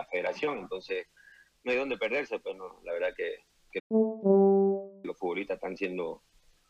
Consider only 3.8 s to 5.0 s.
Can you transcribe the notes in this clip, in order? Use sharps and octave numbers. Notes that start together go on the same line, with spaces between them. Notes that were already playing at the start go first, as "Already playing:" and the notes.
A3
G3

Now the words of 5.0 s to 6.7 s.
los futbolistas están siendo